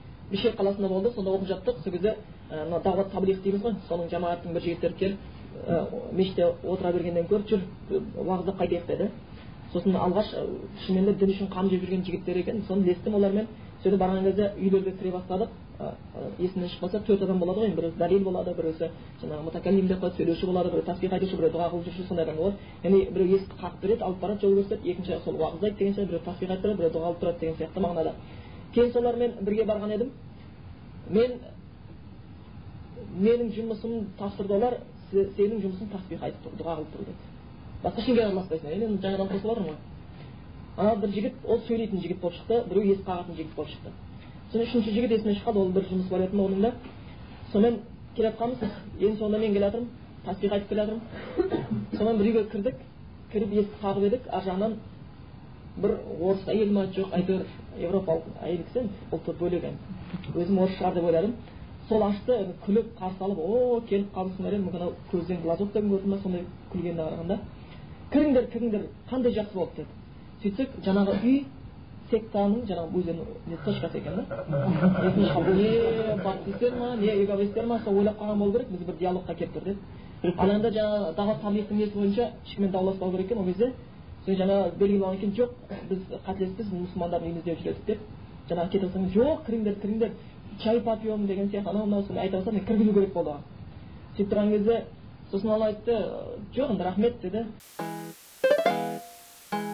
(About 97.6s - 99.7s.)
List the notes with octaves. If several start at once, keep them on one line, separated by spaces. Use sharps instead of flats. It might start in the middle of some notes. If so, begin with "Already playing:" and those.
E3 G#3
C5
D5
E5
E3 G#3 B3 F5
E3 G#3